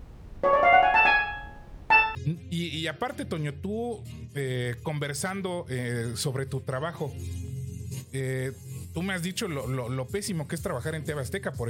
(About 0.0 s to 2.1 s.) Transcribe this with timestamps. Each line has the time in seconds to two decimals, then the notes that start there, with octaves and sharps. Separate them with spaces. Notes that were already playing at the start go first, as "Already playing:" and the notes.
0.44 C#5
0.53 D5
0.63 F5
0.73 F#5
0.83 G#5
0.94 A5
1.05 G#5
1.90 A5